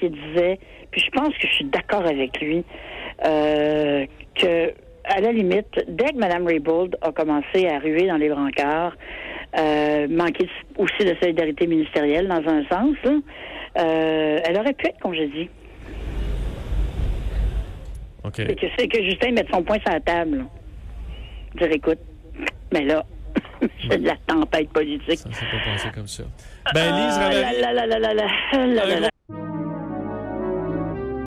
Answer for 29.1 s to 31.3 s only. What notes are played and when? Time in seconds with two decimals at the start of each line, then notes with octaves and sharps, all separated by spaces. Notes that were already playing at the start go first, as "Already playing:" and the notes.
29.28 G#1 G#2 E3 A3 D#4
29.49 D4
29.70 C#4
29.89 F#4
30.10 F#4
30.37 E4
30.64 F#4
30.91 C2 A#2 G3 C4 G4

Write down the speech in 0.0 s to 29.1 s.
qui disait, puis je pense que je suis d'accord avec lui, euh, que à la limite, dès que Mme Raybould a commencé à ruer dans les brancards, euh, manquer aussi de solidarité ministérielle dans un sens, là, euh, elle aurait pu être congédiée. OK. C'est que, que Justin mette son point sur la table. là. Dire, écoute, mais là, c'est de la tempête politique. Ça ne s'est pas passé comme ça. Ben, Lise un gros